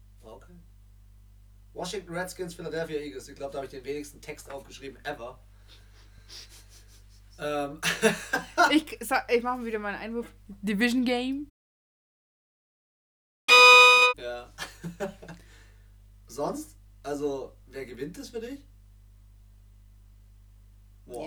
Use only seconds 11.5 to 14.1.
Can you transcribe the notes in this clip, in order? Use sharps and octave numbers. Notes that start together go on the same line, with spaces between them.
B4 D#6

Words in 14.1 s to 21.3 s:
ja. Sonst? Also, wer gewinnt das für dich? Boah.